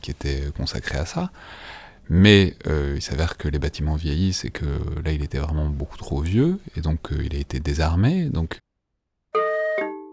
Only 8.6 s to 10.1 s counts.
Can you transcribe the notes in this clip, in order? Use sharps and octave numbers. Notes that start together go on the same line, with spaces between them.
A4 D#5
D#4 G4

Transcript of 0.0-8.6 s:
qui était consacré à ça. Mais euh, il s'avère que les bâtiments vieillissent et que là il était vraiment beaucoup trop vieux, et donc euh, il a été désarmé, donc